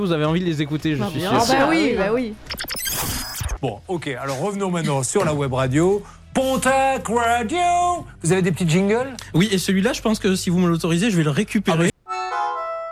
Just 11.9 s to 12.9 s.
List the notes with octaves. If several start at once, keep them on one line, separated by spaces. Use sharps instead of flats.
F#4 A5 E6
F4 G#4 B4
E5